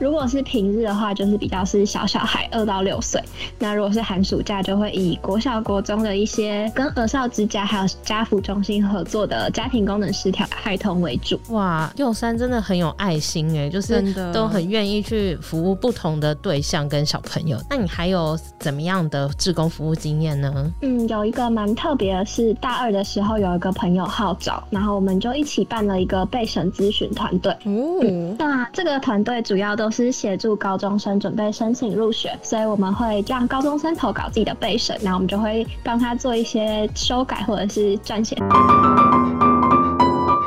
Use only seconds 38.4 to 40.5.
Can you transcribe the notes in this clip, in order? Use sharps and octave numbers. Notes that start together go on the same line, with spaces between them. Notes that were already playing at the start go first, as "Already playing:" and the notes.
Already playing: G2
D6
E2 C6
D6
E2 E6
D6
E2 C6
E2 D6
C6
F2 D6
F2 B5
D6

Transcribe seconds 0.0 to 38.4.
如果是平日的话，就是比较是小小孩二到六岁。那如果是寒暑假，就会以国小、国中的一些跟儿少之家还有家扶中心合作的家庭功能失调孩童为主。哇，幼三真的很有爱心哎，就是都很愿意去服务不同的对象跟小朋友。那你还有怎么样的志工服务经验呢？嗯，有一个蛮特别的是，大二的时候有一个朋友号召，然后我们就一起办了一个备审咨询团队。哦、嗯，那这个团队主要都是协助高中生准备申请入学，所以我们会让高中生投稿自己的备审，然后我们就会帮他做一些修改或者是撰写。